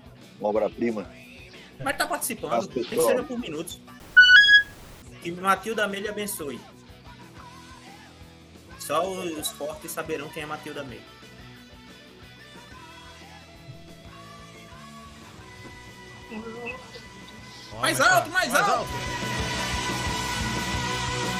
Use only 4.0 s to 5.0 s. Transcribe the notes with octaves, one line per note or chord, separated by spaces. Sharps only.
F#6
G#6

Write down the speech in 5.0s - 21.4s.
Que Matilda Meire abençoe. Só os fortes saberão quem é Matilda Meire. Ó, Mais tá- alto, mais alto!